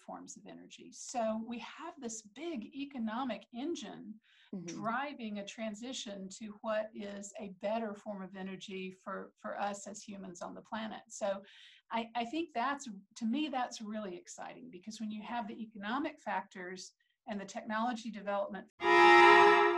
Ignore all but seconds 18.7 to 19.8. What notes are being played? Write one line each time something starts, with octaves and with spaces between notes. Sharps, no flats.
F4 G#4 A#5 B5 D6 E6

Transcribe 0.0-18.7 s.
forms of energy. So we have this big economic engine mm-hmm. driving a transition to what is a better form of energy for, for us as humans on the planet. So I, I think that's, to me, that's really exciting because when you have the economic factors and the technology development